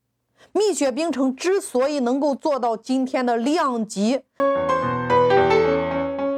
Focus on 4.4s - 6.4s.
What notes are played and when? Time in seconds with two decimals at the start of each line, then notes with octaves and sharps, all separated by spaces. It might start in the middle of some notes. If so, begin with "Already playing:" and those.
Already playing: C#4 C#5 C#6
4.55 E2
4.69 C5 C6
4.82 B2
5.09 E2 B4 B5
5.30 G4 G5
5.37 E2
5.50 A4 A5
5.65 C#4
5.91 C#4
6.19 C#4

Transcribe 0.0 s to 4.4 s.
蜜雪冰城之所以能够做到今天的量级，